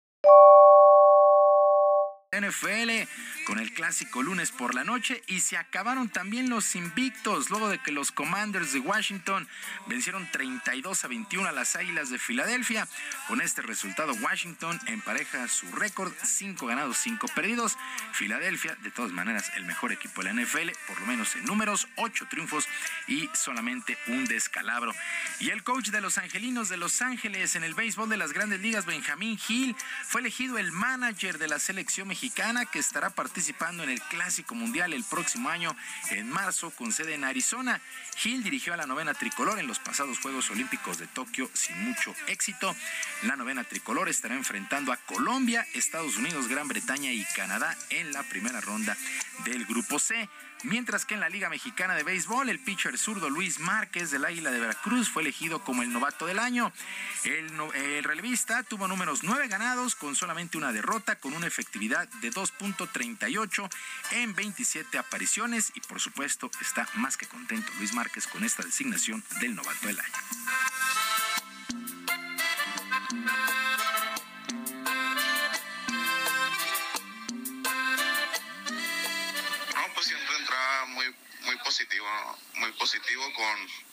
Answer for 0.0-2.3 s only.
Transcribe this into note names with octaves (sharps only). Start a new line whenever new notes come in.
D5 G5 C#6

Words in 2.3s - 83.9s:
NFL con el clásico lunes por la noche y se acabaron también los invictos luego de que los Commanders de Washington vencieron 32 a 21 a las Águilas de Filadelfia. Con este resultado, Washington empareja su récord 5 ganados, 5 perdidos. Filadelfia, de todas maneras, el mejor equipo de la NFL, por lo menos en números, 8 triunfos y solamente un descalabro. Y el coach de los Angelinos de Los Ángeles en el béisbol de las grandes ligas, Benjamín Hill, fue elegido el manager de la selección mexicana que estará participando en el Clásico Mundial el próximo año en marzo con sede en Arizona. Hill dirigió a la novena tricolor en los pasados Juegos Olímpicos de Tokio sin mucho éxito. La novena tricolor estará enfrentando a Colombia, Estados Unidos, Gran Bretaña y Canadá en la primera ronda del Grupo C. Mientras que en la Liga Mexicana de Béisbol, el pitcher zurdo Luis Márquez del Águila de Veracruz fue elegido como el novato del año. El, relevista tuvo números 9 ganados con solamente una derrota, con una efectividad de 2.38 en 27 apariciones y por supuesto está más que contento Luis Márquez con esta designación del novato del año. Positivo, muy positivo con,